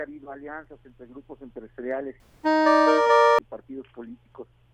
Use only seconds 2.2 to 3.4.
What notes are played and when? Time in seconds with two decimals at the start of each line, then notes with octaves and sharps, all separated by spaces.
2.45 D#4
2.66 D5
2.87 A#4
3.09 D5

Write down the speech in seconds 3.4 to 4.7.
y partidos políticos